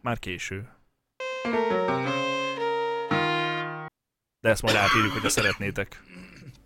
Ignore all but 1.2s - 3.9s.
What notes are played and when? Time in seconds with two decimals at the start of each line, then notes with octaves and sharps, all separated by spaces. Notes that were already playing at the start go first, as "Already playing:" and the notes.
Already playing: C5
1.45 A#3
1.53 A3 A#4
1.70 F#3
1.88 C3
2.05 C#3 C5
2.58 A#4
3.11 D#3 F4